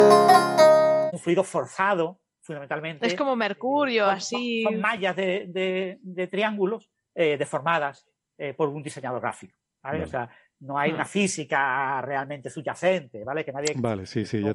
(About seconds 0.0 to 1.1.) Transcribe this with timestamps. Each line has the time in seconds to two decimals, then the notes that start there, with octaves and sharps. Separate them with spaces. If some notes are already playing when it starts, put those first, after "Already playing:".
Already playing: C#3 F3 G#3
0.11 F4
0.29 F#4
0.34 F4
0.58 D#4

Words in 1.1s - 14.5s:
un fluido forzado, fundamentalmente. Es como mercurio, son, así. Son, mallas de, de, de triángulos eh, deformadas eh, por un diseñador gráfico. ¿vale? Vale. O sea, no hay una física realmente subyacente, ¿vale? Que nadie. Vale, sí, sí, ya